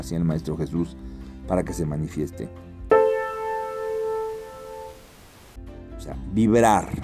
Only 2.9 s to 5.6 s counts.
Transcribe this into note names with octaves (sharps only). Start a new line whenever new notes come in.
A4 C5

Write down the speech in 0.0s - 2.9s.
hacía el Maestro Jesús, para que se manifieste.